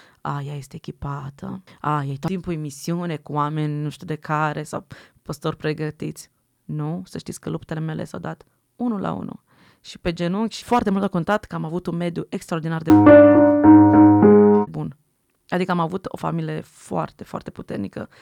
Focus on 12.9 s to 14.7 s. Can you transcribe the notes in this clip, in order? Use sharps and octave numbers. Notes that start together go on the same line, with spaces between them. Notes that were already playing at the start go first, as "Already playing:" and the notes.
Already playing: G#2
D4
D4
G#2
G#2
G#3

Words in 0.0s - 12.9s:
a, ea este echipată, a, ea e tot timpul în misiune cu oameni nu știu de care sau păstori pregătiți. Nu, să știți că luptele mele s-au dat unul la unul. Și pe genunchi și foarte mult a contat că am avut un mediu extraordinar de